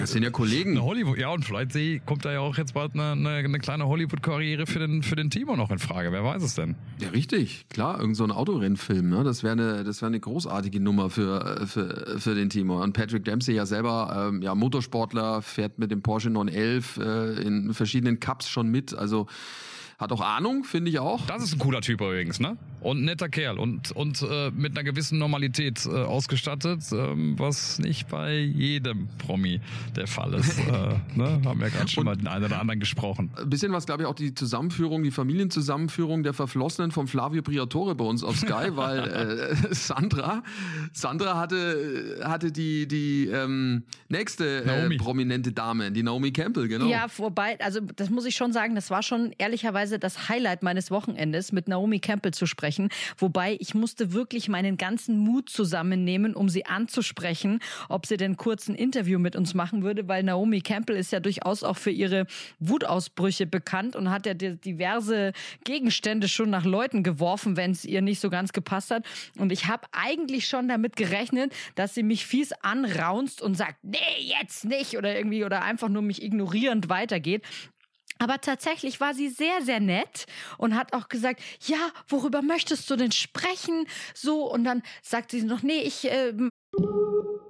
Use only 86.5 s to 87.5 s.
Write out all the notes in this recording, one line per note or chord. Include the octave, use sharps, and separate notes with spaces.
G4
F#3
G#4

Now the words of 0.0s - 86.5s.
Das sind ja Kollegen. Eine Hollywood, ja, und vielleicht sehe, kommt da ja auch jetzt bald eine, eine, eine kleine Hollywood-Karriere für den, für den Timo noch in Frage. Wer weiß es denn? Ja, richtig. Klar, irgend so ein Autorennfilm, ne? Das wäre eine, das wäre eine großartige Nummer für, für, für den Timo. Und Patrick Dempsey ja selber, ähm, ja, Motorsportler, fährt mit dem Porsche 911 äh, in verschiedenen Cups schon mit. Also hat auch Ahnung, finde ich auch. Das ist ein cooler Typ übrigens, ne? Und ein netter Kerl und, und äh, mit einer gewissen Normalität äh, ausgestattet, ähm, was nicht bei jedem Promi der Fall ist. äh, ne? Haben wir gerade schon und mal den einen oder anderen gesprochen. Ein bisschen was, glaube ich, auch die Zusammenführung, die Familienzusammenführung der Verflossenen von Flavio Briatore bei uns auf Sky, weil äh, Sandra, Sandra hatte, hatte die, die ähm, nächste äh, prominente Dame, die Naomi Campbell, genau. Ja, vorbei, also das muss ich schon sagen, das war schon ehrlicherweise ehrlicherweise das Highlight meines Wochenendes, mit Naomi Campbell zu sprechen. Wobei ich musste wirklich meinen ganzen Mut zusammennehmen, um sie anzusprechen, ob sie denn kurz ein Interview mit uns machen würde, weil Naomi Campbell ist ja durchaus auch für ihre Wutausbrüche bekannt und hat ja diverse Gegenstände schon nach Leuten geworfen, wenn es ihr nicht so ganz gepasst hat. Und ich habe eigentlich schon damit gerechnet, dass sie mich fies anraunst und sagt, nee, jetzt nicht oder irgendwie oder einfach nur mich ignorierend weitergeht. Aber tatsächlich war sie sehr, sehr nett und hat auch gesagt, ja, worüber möchtest du denn sprechen? So, und dann sagt sie noch, nee, ich, äh,